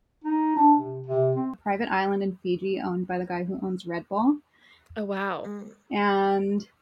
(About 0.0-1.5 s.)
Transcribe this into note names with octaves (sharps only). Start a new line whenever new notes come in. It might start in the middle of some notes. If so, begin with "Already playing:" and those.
D#4
D4
C3
C3
C4